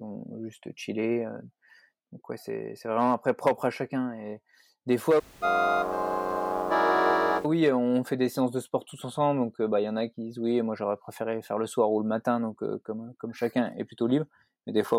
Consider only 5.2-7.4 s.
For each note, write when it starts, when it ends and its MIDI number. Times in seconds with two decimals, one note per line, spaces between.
5.42 7.42 42
5.42 7.42 56
5.42 7.42 63
5.42 5.81 77
5.42 5.81 87
5.92 6.52 72
6.71 7.37 64
6.71 7.38 66
6.71 7.38 68
6.71 7.38 70
6.71 7.37 74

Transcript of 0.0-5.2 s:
vont juste chiller. Euh. Donc ouais, c'est c'est vraiment après propre à chacun. Et des fois,